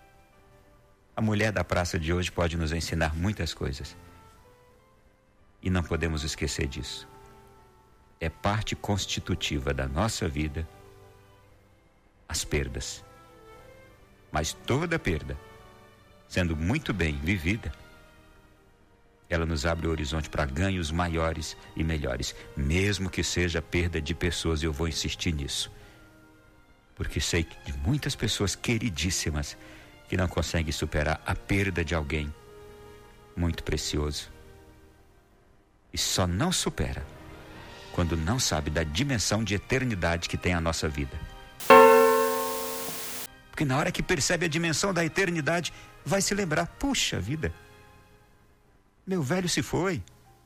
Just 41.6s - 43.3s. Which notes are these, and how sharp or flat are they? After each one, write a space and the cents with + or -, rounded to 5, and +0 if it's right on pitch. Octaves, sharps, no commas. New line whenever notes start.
B3 +35 A4 +45 C5 +40